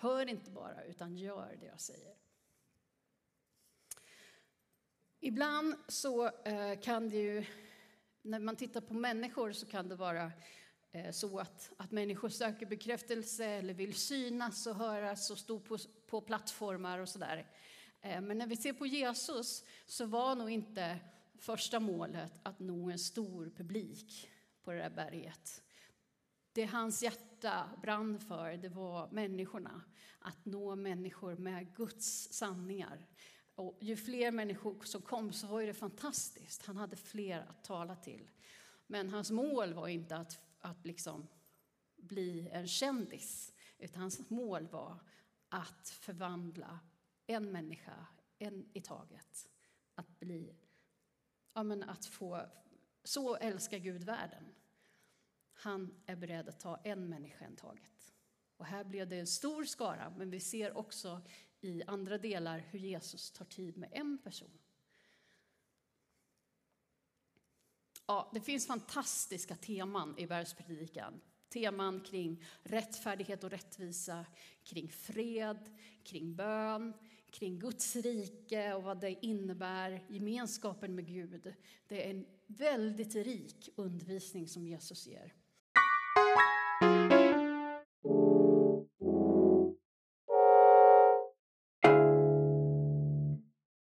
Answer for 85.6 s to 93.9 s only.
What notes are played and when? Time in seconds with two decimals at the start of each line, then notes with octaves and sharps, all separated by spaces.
85.76 C#6 D6 F#6 A#6 B6
86.16 G#4 F#5 C6
86.36 G#5 B5 C#6 E6 G#6 A#6
86.81 F#3 F4 G#4
87.10 C#4 E4 F4 C#5
87.32 D4
88.06 D3 F3 A3 D4 G4 G#4
89.03 F2 G3 G#3 E4 F#4
90.31 G#4 A#4 C5 C#5 F#5
91.84 D2 E4 G#4 F5